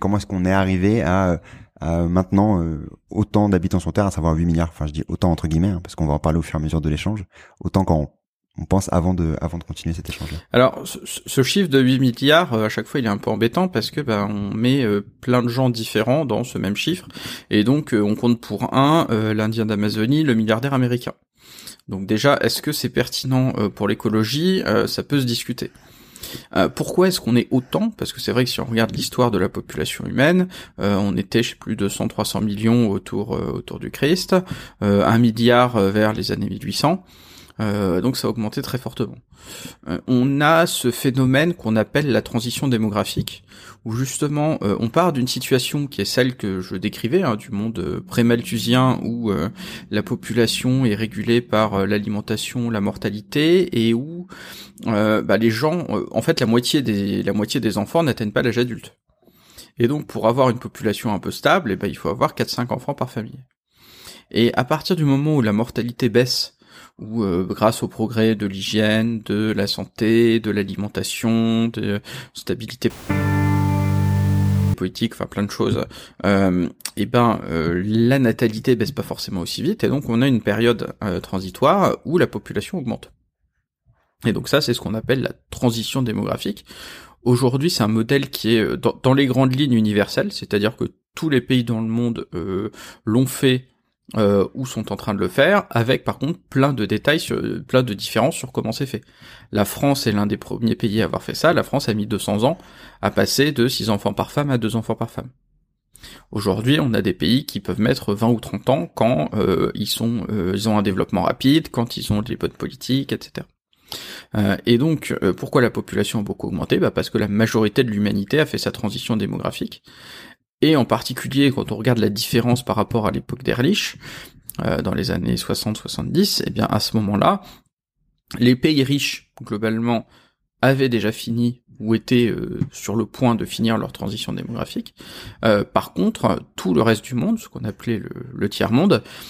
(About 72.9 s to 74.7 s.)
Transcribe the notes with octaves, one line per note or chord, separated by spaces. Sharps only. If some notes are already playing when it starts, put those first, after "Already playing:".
G2 D3 G3 D4